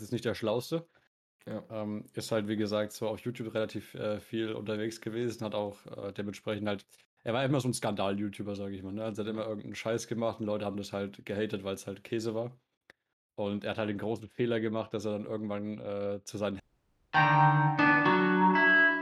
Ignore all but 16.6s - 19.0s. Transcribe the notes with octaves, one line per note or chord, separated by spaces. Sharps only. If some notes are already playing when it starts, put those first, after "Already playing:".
D3 D#3 G5 A#5
B3 D4
F#3 F#4
E4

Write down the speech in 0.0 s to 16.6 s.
jetzt nicht der Schlauste. Ja. Ähm, ist halt, wie gesagt, zwar auf YouTube relativ äh, viel unterwegs gewesen, hat auch äh, dementsprechend halt, er war immer so ein Skandal-YouTuber, sage ich mal. Ne? Also er hat immer irgendeinen Scheiß gemacht und Leute haben das halt gehatet, weil es halt Käse war. Und er hat halt den großen Fehler gemacht, dass er dann irgendwann äh, zu seinen